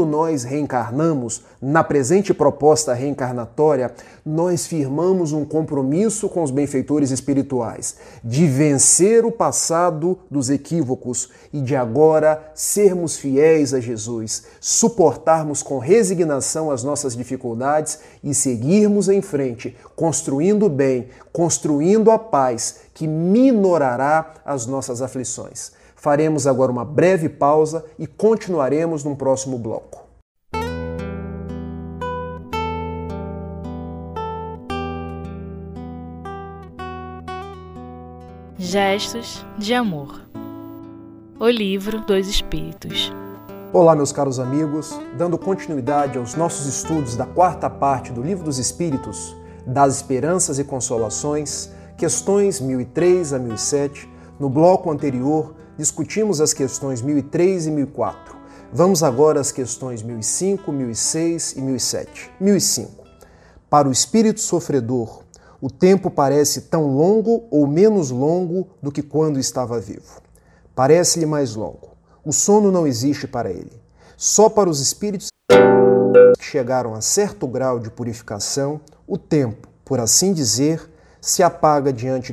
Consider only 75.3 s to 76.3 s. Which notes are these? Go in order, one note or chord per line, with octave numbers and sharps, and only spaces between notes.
B2 G3 D4 B4
B4